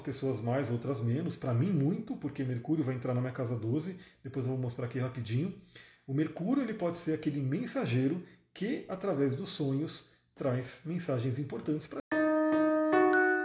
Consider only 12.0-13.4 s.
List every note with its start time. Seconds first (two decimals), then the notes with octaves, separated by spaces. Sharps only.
12.12 D#4 A6
12.52 D#4
12.92 F#4 A6
13.13 F#6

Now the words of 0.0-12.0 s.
pessoas mais, outras menos, para mim muito, porque Mercúrio vai entrar na minha casa 12, depois eu vou mostrar aqui rapidinho. O Mercúrio ele pode ser aquele mensageiro que, através dos sonhos, traz mensagens importantes para